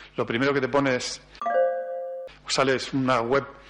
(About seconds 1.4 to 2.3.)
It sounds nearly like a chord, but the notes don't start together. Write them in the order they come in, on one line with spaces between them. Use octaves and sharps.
D6 F5 D5 C5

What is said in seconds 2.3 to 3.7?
sale una web